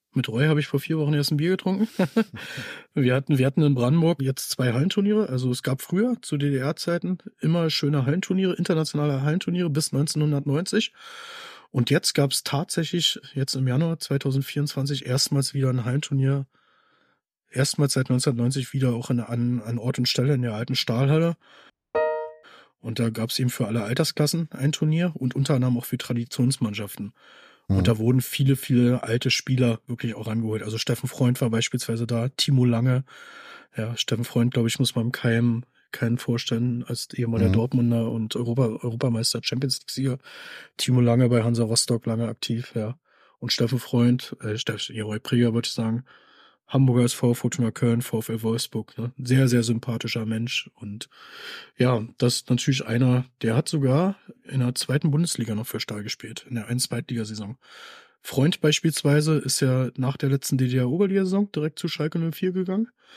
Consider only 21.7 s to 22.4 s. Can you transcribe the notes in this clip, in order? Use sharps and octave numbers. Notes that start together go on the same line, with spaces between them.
A#4 D#5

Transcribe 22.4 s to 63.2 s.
Und da gab es eben für alle Altersklassen ein Turnier und unter anderem auch für Traditionsmannschaften. Und mhm. da wurden viele, viele alte Spieler wirklich auch angeholt. Also Steffen Freund war beispielsweise da, Timo Lange. Ja, Steffen Freund, glaube ich, muss man keinem keinen vorstellen als ehemaliger mhm. Dortmunder und Europa, Europameister, Champions League-Sieger. Timo Lange bei Hansa Rostock lange aktiv, ja. Und Steffen Freund, äh, Steffen Jeroy Prieger, würde ich sagen, Hamburger SV, Fortuna Köln, VfL Wolfsburg. Ne? Sehr, sehr sympathischer Mensch. Und ja, das ist natürlich einer, der hat sogar in der zweiten Bundesliga noch für Stahl gespielt, in der einen Zweitligasaison. Freund beispielsweise ist ja nach der letzten DDR-Oberligasaison direkt zu Schalke 04 gegangen.